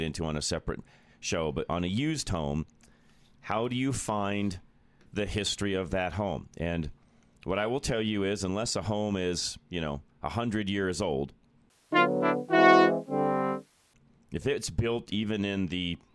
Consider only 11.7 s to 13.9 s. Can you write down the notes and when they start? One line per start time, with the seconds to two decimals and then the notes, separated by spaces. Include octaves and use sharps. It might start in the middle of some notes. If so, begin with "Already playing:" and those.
11.92 D3 F#3 B3 D#4 F4
12.21 D4 E4
12.50 E3 G#3 C4 E4 F#4
13.09 D3 G3 C4